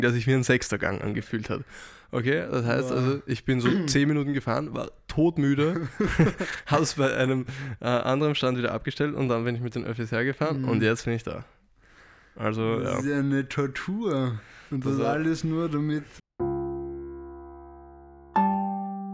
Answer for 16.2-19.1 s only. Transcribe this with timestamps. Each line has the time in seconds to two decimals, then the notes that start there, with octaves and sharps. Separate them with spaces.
16.40 C#2
18.36 G3 A5